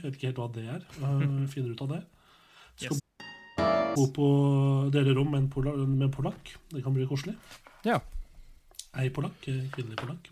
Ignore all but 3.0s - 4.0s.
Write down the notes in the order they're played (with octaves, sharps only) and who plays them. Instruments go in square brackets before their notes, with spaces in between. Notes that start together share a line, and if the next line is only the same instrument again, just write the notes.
[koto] A#5
[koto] C#3 A#3 [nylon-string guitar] E4 [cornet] D5 [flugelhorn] E5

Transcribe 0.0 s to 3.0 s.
Jeg vet ikke helt hva det er. Uh, finner ut av det. Skal Yes.